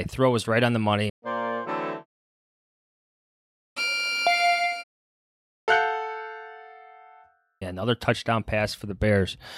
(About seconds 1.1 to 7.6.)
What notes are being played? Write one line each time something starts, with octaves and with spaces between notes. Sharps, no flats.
A#2 A#3 C5 D5
D3 E3 F#3 A3 C4 E4
F6 D7
F5
A4 F5 F#5 F#6 G6 C#7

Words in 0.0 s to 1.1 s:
Throw was right on the money.